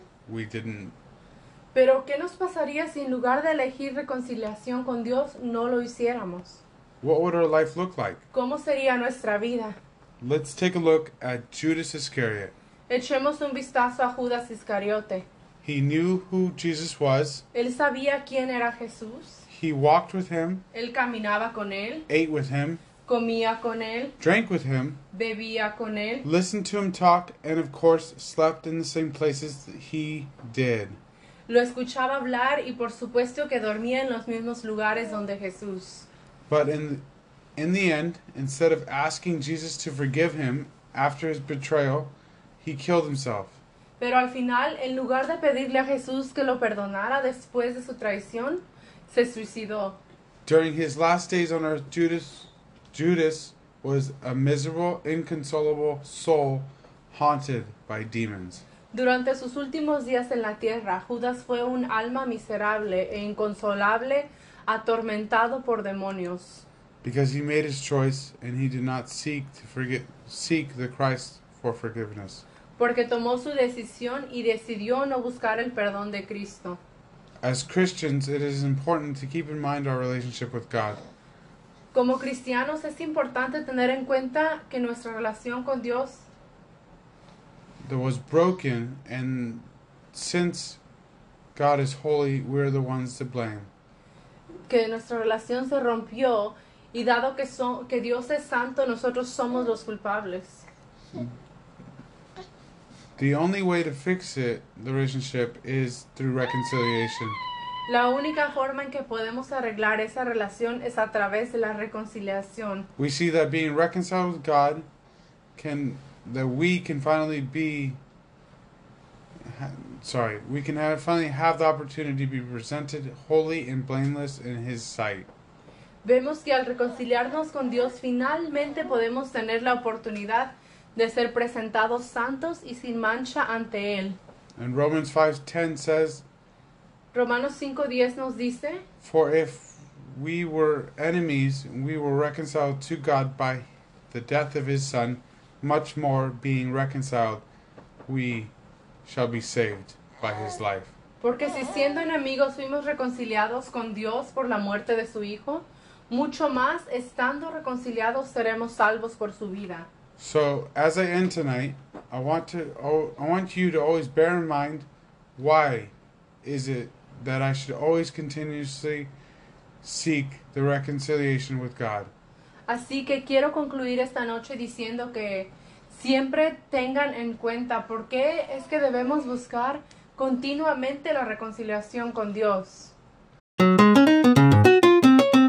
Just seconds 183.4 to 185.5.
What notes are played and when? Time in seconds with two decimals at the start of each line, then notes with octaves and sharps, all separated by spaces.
183.60 F#3
183.79 G#3
183.96 C#4
184.07 D#4
184.24 B3
184.36 C#3
184.52 G#2
184.65 F#4
184.83 F4
185.04 C4
185.19 C#5
185.33 C4